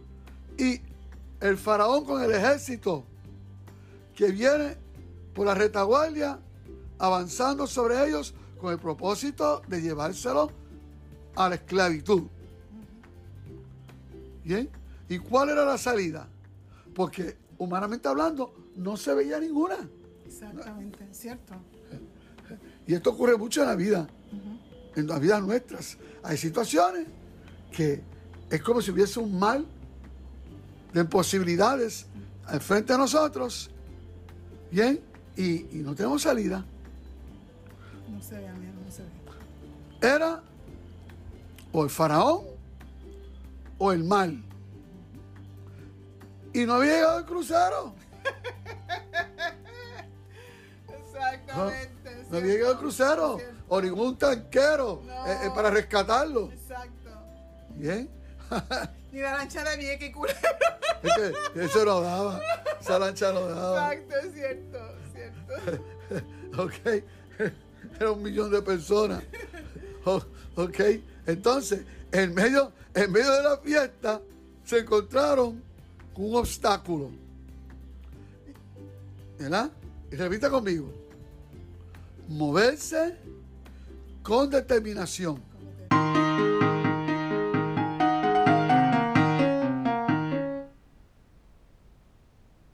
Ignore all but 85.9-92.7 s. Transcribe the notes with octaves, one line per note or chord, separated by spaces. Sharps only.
D#3 C6
D#4
G#3
D#3
D#3
D#4
G#3
D#3
D#3 G#5
D#4 F#5
G#3 F#5
F#5
D#3 F5
C3 F#5
A#3
D#3
C#4
C3
A#3
D#3
C#4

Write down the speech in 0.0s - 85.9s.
Y el faraón con el ejército que viene por la retaguardia avanzando sobre ellos con el propósito de llevárselo a la esclavitud. ¿Bien? ¿Y cuál era la salida? Porque humanamente hablando no se veía ninguna. Exactamente, cierto. Y esto ocurre mucho en la vida, en las vidas nuestras. Hay situaciones que es como si hubiese un mal de imposibilidades al frente de nosotros, ¿bien? Y, no tenemos salida. No se ve, no se ve. Era o el faraón o el mal. Y no había llegado el crucero. Exactamente. No, había llegado el crucero o ningún tanquero eh, eh, para rescatarlo. Exacto. Bien. Ni la lancha de cura. Es que eso no daba. Esa lancha no daba. Exacto, es cierto, cierto. ok. Era un millón de personas. ok. Entonces, en medio, en medio de la fiesta, se encontraron con un obstáculo. ¿Verdad? Y repita conmigo. Moverse con determinación